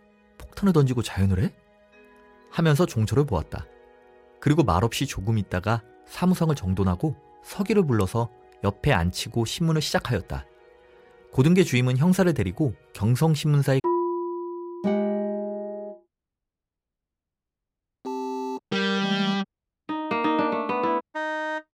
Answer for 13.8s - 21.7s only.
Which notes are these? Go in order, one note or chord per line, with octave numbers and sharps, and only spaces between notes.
F4 B5
G#3 G4 F#5
C4 G4 A5
G3 A#4
E3 G#3 A3
D#4
A#3
D#4
D4
A3
B3
E4
D#4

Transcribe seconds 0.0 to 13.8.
폭탄을 던지고 자연을 해? 하면서 종철을 보았다. 그리고 말없이 조금 있다가 사무성을 정돈하고 서기를 불러서 옆에 앉히고 신문을 시작하였다. 고등계 주임은 형사를 데리고 경성신문사에